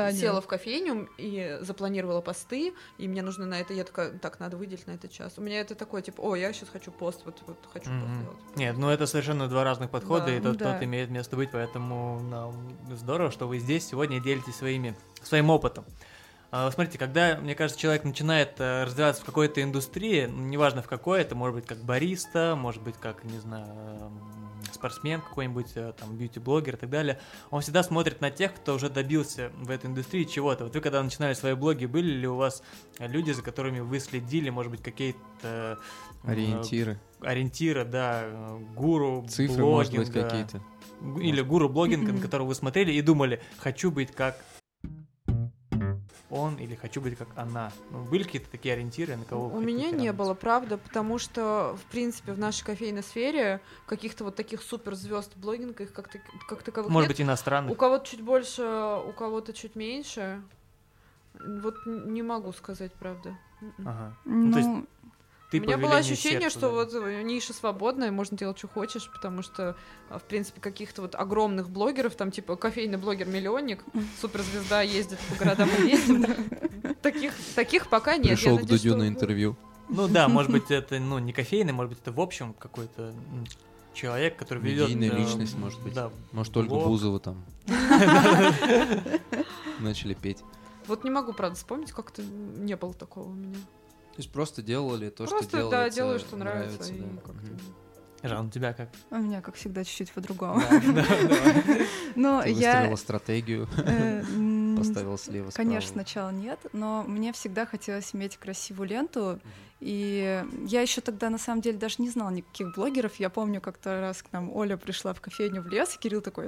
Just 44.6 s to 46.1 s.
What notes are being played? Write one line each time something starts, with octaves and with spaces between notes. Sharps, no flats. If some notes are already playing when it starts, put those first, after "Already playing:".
D#3
A#2
A2
G2